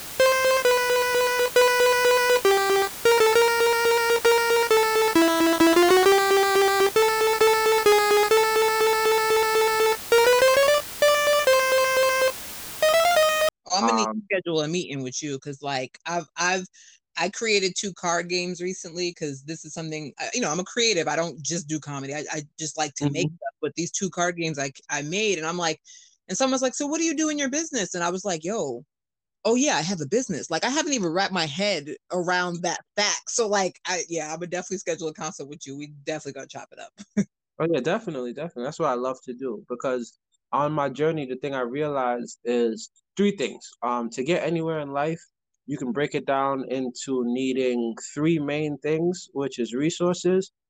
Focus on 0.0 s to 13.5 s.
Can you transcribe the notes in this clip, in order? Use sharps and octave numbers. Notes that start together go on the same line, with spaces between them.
C5
B4
B4
G4
A#4
A4
A#4
A#4
A4
E4
E4
F4
F#4
G4
A4
A4
G#4
A4
A#4
B4
C5
C#5
D5
D5
C5
D#5
E5
F5
D#5